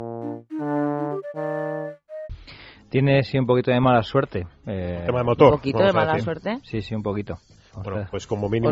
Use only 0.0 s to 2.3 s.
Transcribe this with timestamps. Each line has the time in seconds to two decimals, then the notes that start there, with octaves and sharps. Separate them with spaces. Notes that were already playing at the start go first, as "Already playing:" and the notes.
Already playing: A#2
0.22 D4
0.50 D#4
0.60 D3 D4
0.98 D#4
1.11 G4
1.23 D5
1.35 D#3 D5
2.10 D#5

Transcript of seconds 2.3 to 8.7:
Tiene sí un poquito de mala suerte. Eh, Tema de motor. Un poquito de mala suerte. Sí, sí, un poquito. Bueno, pues como mínimo.